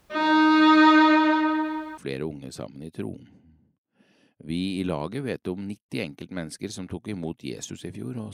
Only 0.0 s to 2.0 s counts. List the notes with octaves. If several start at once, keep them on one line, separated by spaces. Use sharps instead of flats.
D#4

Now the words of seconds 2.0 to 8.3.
flere unge sammen i tro. Vi i laget vet om 90 enkeltmennesker som tok imot Jesus i fjor, og